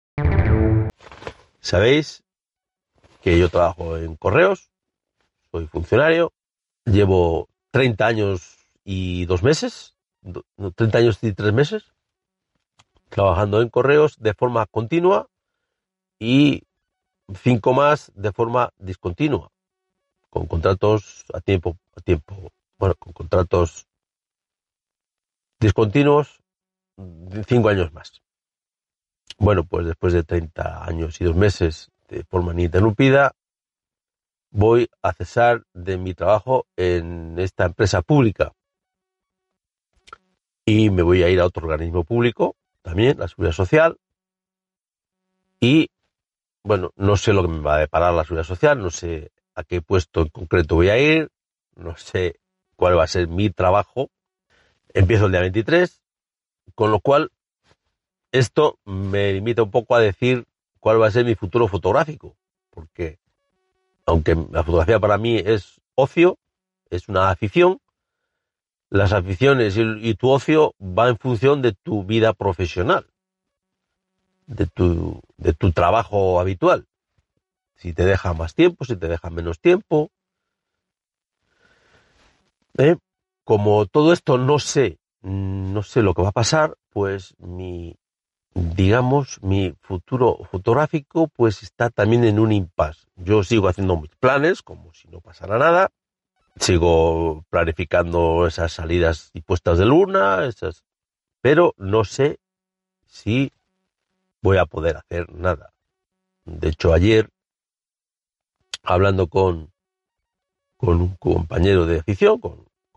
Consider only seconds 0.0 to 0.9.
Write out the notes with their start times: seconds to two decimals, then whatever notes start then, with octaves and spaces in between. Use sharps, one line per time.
0.18 D3
0.25 E2
0.31 G3
0.38 F2
0.45 A2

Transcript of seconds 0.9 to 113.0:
Sabéis que yo trabajo en correos, soy funcionario, llevo 30 años y dos meses, 30 años y tres meses, trabajando en correos de forma continua y cinco más de forma discontinua, con contratos a tiempo, a tiempo, bueno, con contratos discontinuos, cinco años más. Bueno, pues después de 30 años y dos meses de forma ininterrumpida, voy a cesar de mi trabajo en esta empresa pública y me voy a ir a otro organismo público, también la seguridad social, y bueno, no sé lo que me va a deparar la seguridad social, no sé a qué puesto en concreto voy a ir, no sé cuál va a ser mi trabajo. Empiezo el día 23, con lo cual esto me limita un poco a decir cuál va a ser mi futuro fotográfico, porque aunque la fotografía para mí es ocio, es una afición, las aficiones y, tu ocio va en función de tu vida profesional, de tu, de tu trabajo habitual. Si te deja más tiempo, si te deja menos tiempo. ¿Eh? Como todo esto no sé, no sé lo que va a pasar, pues mi, digamos, mi futuro fotográfico pues está también en un impasse. Yo sigo haciendo mis planes como si no pasara nada. Sigo planificando esas salidas y puestas de luna, esas, pero no sé si voy a poder hacer nada. De hecho, ayer, hablando con, con un compañero de afición, con,